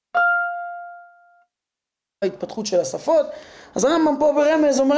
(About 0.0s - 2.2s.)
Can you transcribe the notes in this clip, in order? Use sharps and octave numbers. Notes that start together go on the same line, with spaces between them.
F5 F6